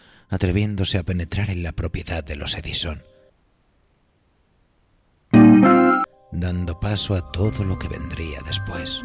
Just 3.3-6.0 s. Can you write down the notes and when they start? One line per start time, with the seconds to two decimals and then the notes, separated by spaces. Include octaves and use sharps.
5.34 A#2 G3 D#4
5.63 C4 F4 G5 E6 F6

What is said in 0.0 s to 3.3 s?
atreviéndose a penetrar en la propiedad de los Edison,